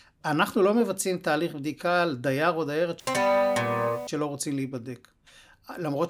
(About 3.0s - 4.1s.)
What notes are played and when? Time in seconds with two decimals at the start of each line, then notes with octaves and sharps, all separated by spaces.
3.07 C4
3.15 G3 B3
3.56 A#2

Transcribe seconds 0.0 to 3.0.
אנחנו לא מבצעים תהליך בדיקה על דייר או דיירת